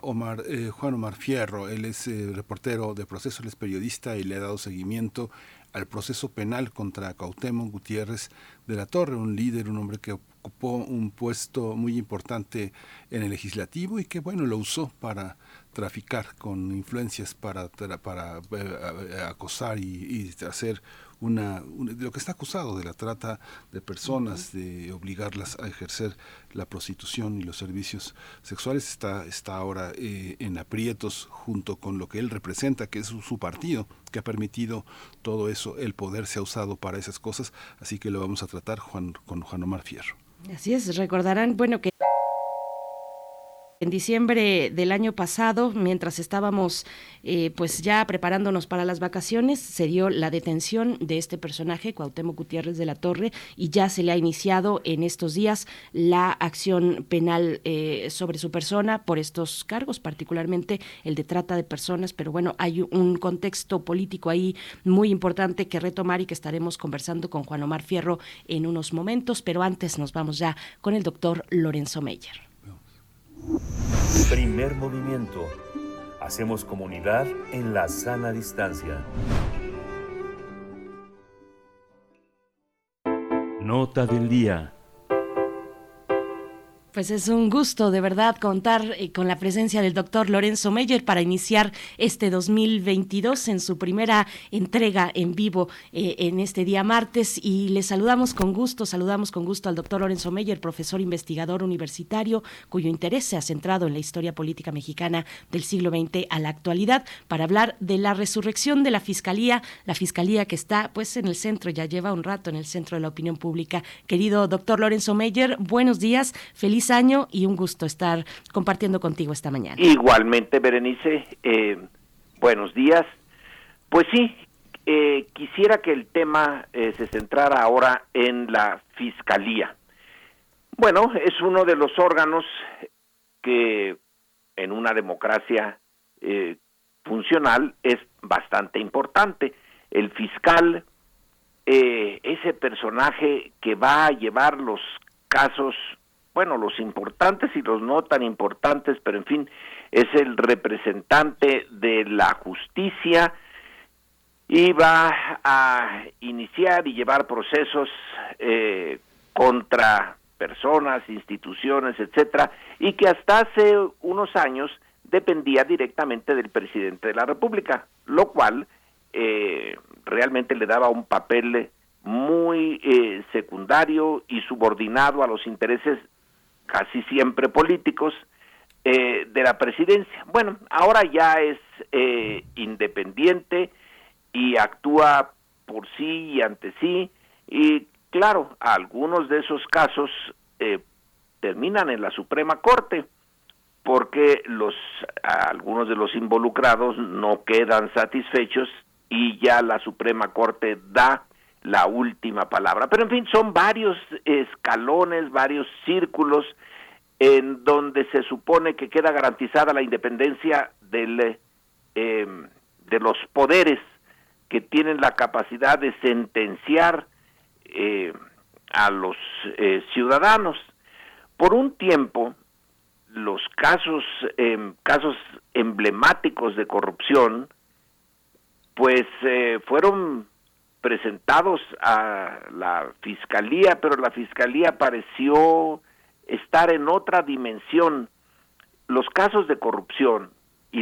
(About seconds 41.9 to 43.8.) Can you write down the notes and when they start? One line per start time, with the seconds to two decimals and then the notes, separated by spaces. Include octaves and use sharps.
42.01 C#5 D5 F5 F#5 G#5 A#5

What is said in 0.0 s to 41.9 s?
Omar eh, Juan Omar Fierro, él es reportero de proceso, él es periodista y le ha dado seguimiento al proceso penal contra Cuauhtémoc Gutiérrez de la Torre, un líder, un hombre que ocupó un puesto muy importante en el legislativo y que bueno lo usó para traficar con influencias para para eh, acosar y hacer una, una, de lo que está acusado de la trata de personas, de obligarlas a ejercer la prostitución y los servicios sexuales, está, está ahora eh, en aprietos junto con lo que él representa, que es su, su, partido, que ha permitido todo eso, el poder se ha usado para esas cosas, así que lo vamos a tratar Juan, con Juan Omar Fierro. Así es, recordarán, bueno, que